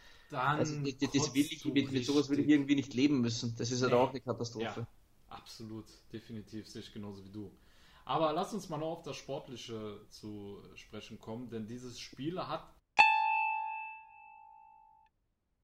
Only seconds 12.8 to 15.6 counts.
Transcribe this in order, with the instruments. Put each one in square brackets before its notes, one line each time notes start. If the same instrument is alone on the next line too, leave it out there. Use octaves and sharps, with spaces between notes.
[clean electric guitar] G#5 A5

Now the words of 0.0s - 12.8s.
Dann Also das, das will ich, mit, mit sowas will ich irgendwie nicht leben müssen. Das ist halt Nee. auch eine Katastrophe. Ja, absolut, definitiv, sehe ich genauso wie du. Aber lass uns mal noch auf das Sportliche zu sprechen kommen, denn dieses Spiel hat